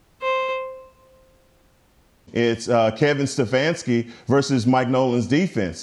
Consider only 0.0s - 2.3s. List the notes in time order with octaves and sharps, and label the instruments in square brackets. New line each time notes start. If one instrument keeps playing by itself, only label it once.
[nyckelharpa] C5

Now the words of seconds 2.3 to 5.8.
It's uh, Kevin Stefanski versus Mike Nolan's defense.